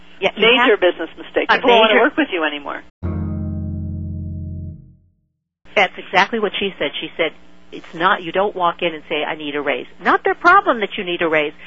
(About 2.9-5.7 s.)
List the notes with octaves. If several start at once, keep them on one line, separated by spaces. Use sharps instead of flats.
F1 F2 D#3 G#3